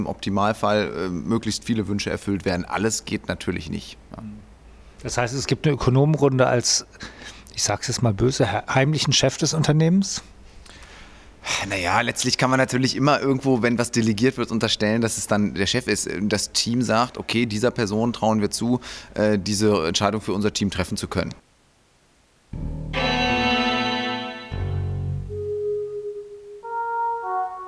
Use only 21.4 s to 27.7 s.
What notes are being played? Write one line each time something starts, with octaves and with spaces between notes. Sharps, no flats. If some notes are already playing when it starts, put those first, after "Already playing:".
D#1
A3 B3
A#2
F#1
G#4
A#4
F#4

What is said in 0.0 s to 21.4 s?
im Optimalfall äh, möglichst viele Wünsche erfüllt werden. Alles geht natürlich nicht. Ja. Das heißt, es gibt eine Ökonomenrunde als, ich sage es jetzt mal böse, heimlichen Chef des Unternehmens? Naja, letztlich kann man natürlich immer irgendwo, wenn was delegiert wird, unterstellen, dass es dann der Chef ist. Das Team sagt, okay, dieser Person trauen wir zu, äh, diese Entscheidung für unser Team treffen zu können.